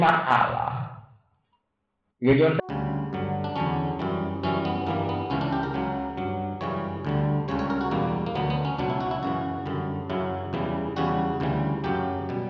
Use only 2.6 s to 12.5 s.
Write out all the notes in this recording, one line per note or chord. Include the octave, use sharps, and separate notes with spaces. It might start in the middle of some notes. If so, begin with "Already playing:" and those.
Already playing: F#4
D2 C#3 G3
G2 D3 F#3
D4
E2 D3 F#3 C#4
F#2 E3 G3
F#2 E3 G3 C#4
B3
G2 E3 G3 A#3
B3
C#2 C#3 E3 C#4
D4
G4
A#4
C#2 C#3 F#3
G2 F#3
F#2 C#3 E3 G3 C#5
D2 D3 G3
C#2 C#3 G3 C#5
C#5
A#4
F#4
E2 B2 G3 A#3
A#3
D2 D3 F#3 B3
B3
C#4
C#2 B2 F#3 D4
E4
F#4
E4
F#2 C#3 E3 F#4
F#2 D3 G3
F#2 C#3 F#3 E4
E2 C#3 E3 G3
E2 C#3 G3 F#4
D2 C#3 E3 G3
F#2 C#3 F#3 G4
B2 G3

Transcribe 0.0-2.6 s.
masalah. Ya jangan